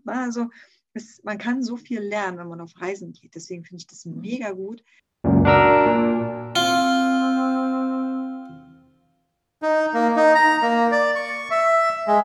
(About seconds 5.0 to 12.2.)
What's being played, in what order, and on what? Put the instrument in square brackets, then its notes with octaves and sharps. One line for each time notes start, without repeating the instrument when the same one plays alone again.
[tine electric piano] C#2 F#2 A#2
D4 F#4 A#4 A#5 E6
A#2
[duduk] C4 [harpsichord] F4
[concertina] D#4
A#3
D#4
A#5
A#3
D5
C#6
E5
G#3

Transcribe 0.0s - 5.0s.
Also es, man kann so viel lernen, wenn man auf Reisen geht. Deswegen finde ich das mega gut,